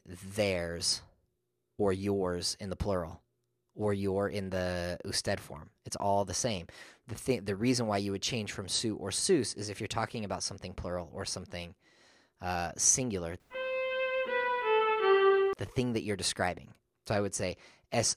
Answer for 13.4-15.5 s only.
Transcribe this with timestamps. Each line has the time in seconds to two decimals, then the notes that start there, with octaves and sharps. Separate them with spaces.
13.52 C5
14.26 B4
14.63 A4
15.01 G4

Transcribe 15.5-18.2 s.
the thing that you're describing. So I would say es